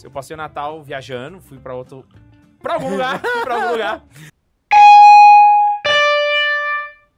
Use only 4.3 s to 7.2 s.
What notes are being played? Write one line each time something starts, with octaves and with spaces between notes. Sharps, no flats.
G#5
D5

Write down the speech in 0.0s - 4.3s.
Eu passei o Natal viajando, fui pra outro... Pra algum lugar, pra algum lugar.